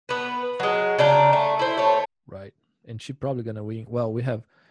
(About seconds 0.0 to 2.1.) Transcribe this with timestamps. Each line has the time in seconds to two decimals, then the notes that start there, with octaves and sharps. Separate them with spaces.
0.09 B3 B4
0.60 F#3 G#3
0.99 C#3 D4 G5 A#5
1.33 A3
1.59 E4 C5
1.78 A3 C#5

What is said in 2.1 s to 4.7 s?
right and she's probably going to win well we have